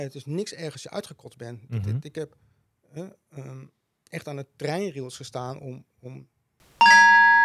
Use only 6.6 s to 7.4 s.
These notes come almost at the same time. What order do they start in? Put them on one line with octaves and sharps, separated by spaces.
A#5 G#6 B6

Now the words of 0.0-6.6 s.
Het is niks erg als je uitgekotst bent. Dat- Mhm. Ik heb eh, ehm, echt aan de treinrails gestaan om, om